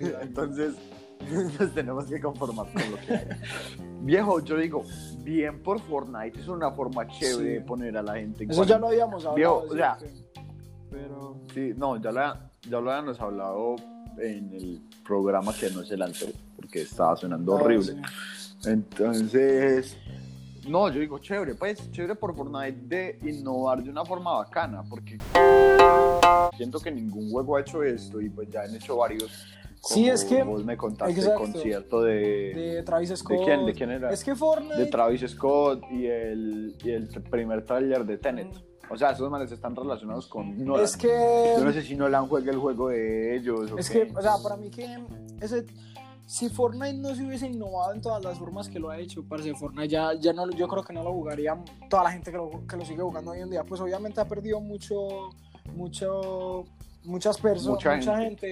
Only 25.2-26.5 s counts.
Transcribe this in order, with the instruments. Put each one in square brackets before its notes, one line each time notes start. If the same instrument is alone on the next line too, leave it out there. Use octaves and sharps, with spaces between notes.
[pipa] F3 [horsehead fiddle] G4
[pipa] F3
F3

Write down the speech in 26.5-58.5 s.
siento que ningún juego ha hecho esto y pues ya han hecho varios. Sí, como es que- Vos me contaste exacto. el concierto de, De Travis Scott. quién? ¿De quién era? Es que Fortnite... de Travis Scott y el, y el primer tráiler de Tenet. O sea, esos manes están relacionados con Nolan. Es que... Yo no sé si Nolan juega el juego de ellos. o Es qué. que, o sea, para mí que ese, si Fortnite no se hubiese innovado en todas las formas que lo ha hecho, parce, Fortnite ya, ya no, yo creo que no lo jugaría toda la gente que lo, que lo sigue jugando hoy en día. Pues obviamente ha perdido mucho, mucho, muchas personas, Mucha mucha, gente.